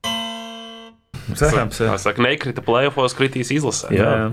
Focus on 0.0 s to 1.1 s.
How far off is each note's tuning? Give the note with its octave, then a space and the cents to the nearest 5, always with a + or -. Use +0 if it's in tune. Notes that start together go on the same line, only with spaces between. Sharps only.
A#3 -45 C5 +0 B5 +25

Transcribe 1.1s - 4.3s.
Cerams, jā. Saka, nekrita playoffs, kritīs izlasē. Jā, jā.